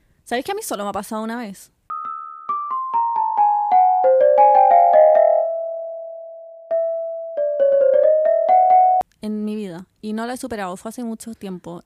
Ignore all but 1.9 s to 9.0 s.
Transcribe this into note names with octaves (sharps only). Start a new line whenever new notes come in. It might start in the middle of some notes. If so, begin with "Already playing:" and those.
Already playing: D#6 E6
E6
D6
C6
A#5
A5
G#5
F#5
C5
D5
G#5
G5
F5
D#5
E5
E5
D5
C#5
C#5
C5
D5
D#5
E5
F#5
F#5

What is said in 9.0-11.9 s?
en mi vida? Y no lo he superado, fue hace mucho tiempo.